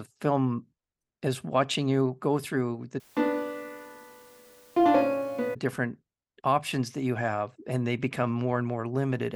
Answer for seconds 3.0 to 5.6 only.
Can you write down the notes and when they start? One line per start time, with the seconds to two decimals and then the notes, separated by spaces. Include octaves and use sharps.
3.17 B3 D4
4.76 F4
4.86 D4
4.94 C#4
5.38 B3